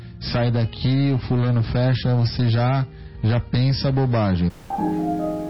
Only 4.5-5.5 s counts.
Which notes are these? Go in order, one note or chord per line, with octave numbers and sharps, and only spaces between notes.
G5
F2 D#3 G#3 G#5
F5
D#5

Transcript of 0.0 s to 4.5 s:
Sai daqui, o fulano fecha, você já já pensa bobagem.